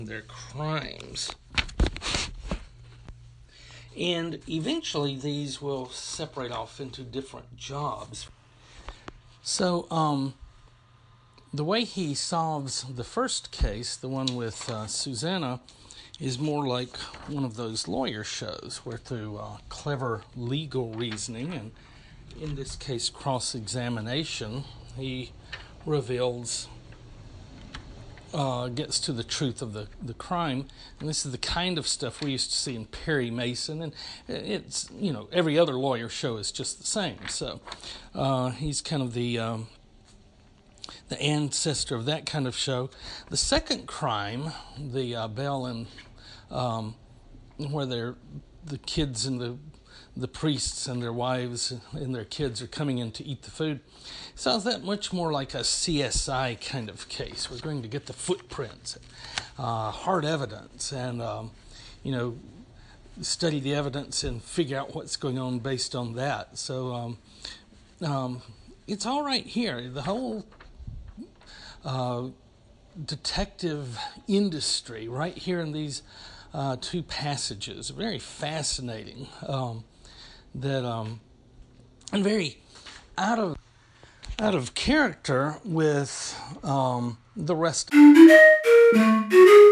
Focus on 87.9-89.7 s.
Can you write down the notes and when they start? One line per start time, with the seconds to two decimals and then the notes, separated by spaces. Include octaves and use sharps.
87.92 D4
88.15 E4
88.28 D#5
88.65 A#4
88.94 A3
89.32 F#4
89.46 G#4